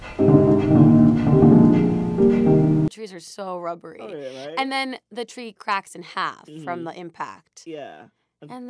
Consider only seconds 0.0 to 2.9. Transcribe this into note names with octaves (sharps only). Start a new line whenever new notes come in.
G#2 C3
D3
G#2 C3
G#2 C3
D#3
A#2 D3
D3
C3 D#3
A#2 D3
F3 G#3
G3 A#3
C3 D#3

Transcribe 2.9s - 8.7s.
trees are so rubbery. Oh, yeah, right? And then the tree cracks in half from Mhm. the impact. Yeah. And